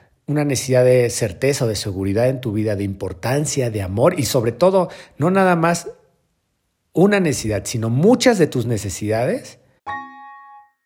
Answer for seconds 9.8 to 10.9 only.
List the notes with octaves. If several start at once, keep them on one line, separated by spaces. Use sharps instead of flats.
G#5 C#6 A#6